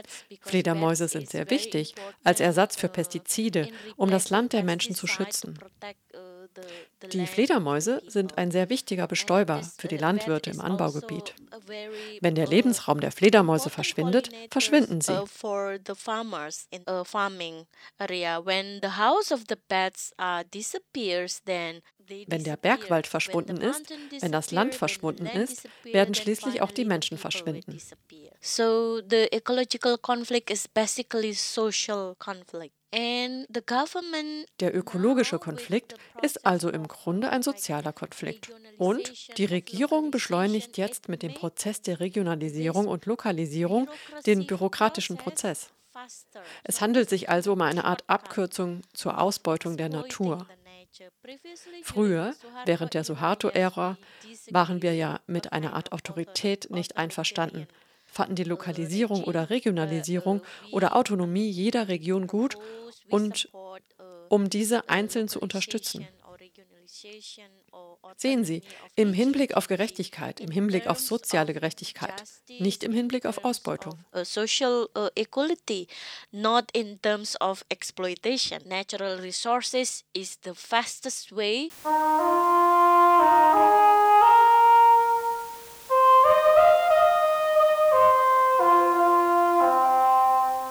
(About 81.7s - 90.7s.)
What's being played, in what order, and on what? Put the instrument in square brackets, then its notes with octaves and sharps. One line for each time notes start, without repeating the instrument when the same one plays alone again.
[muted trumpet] D#4
F4
D#4
G#4
A#4
C5
D#5
F5
D#5
D#5
C5
F4
F4
C4